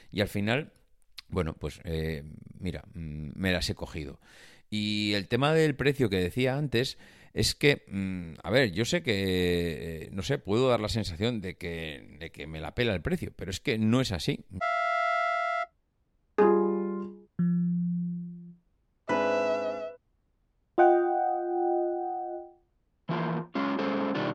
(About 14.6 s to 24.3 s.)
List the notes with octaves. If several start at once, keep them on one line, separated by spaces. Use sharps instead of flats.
E5 F5
G3 F4 G#4
F3
G#2 C4 D4 B4 E5
F4 D#5 F#5 G5
E3 F3 A#3 F4
F#3 G#3 C#4 F4
G#3 C#4 G#4 A4 C5
B2 D#3 G3 D4 F4